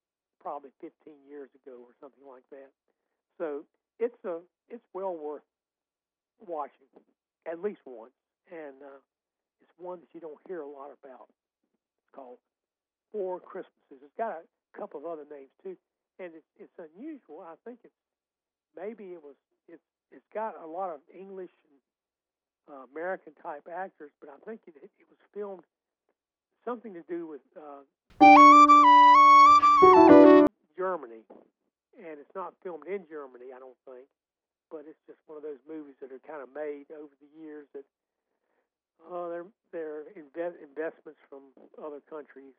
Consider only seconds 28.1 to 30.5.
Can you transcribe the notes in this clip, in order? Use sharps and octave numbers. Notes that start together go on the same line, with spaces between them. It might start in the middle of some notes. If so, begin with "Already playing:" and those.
D4 G5
C#6
D6
D6
B5
C#6
D6
D6
F#4 C#6
E4 A5
D4 B4
F#4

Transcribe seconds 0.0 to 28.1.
probably 15 years ago or something like that. So it's a it's well worth watching at least once, and uh, it's one that you don't hear a lot about. It's called Four Christmases. It's got a couple of other names too, and it's it's unusual. I think it's maybe it was it's it's got a lot of English and uh, American type actors, but I think it, it was filmed something to do with uh,